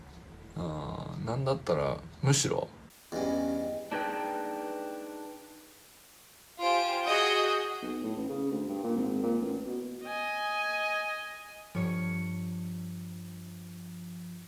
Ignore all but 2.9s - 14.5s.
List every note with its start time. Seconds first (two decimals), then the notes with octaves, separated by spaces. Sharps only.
3.12 E2 G2 C#4 D#5
3.92 D4 D#4 G#4 B4 G5
6.61 F4 G4 C5 G#5 D7
7.05 F#4 G#4 D#5 F#5 D#6 G6
7.82 B1
8.03 A2
8.17 A1
8.29 C#3
8.51 D2
8.68 G2
8.83 A#2
8.96 G#1
9.23 A#2
9.41 A1
9.67 B2
10.03 D#5 G#5
11.75 G2 F3 C#5 C#7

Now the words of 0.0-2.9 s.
あなんだったらむしろ